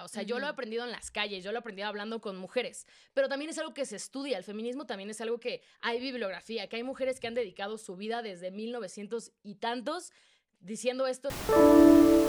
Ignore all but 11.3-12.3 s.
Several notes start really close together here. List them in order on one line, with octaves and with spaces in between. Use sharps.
A4 D5 E4 D4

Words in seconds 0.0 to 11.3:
O sea, yo lo he aprendido en las calles, yo lo he aprendido hablando con mujeres. Pero también es algo que se estudia. El feminismo también es algo que hay bibliografía, que hay mujeres que han dedicado su vida desde 1900 y tantos diciendo esto.